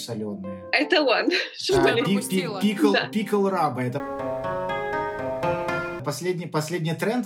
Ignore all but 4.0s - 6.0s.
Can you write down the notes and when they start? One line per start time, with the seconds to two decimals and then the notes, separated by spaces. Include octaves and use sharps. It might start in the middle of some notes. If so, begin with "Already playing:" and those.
Already playing: C#4 G#4
4.19 C3
4.44 F#3
4.69 G#4
4.93 D#4
5.19 C3
5.43 F3
5.68 F4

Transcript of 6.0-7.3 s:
последний, последний тренд,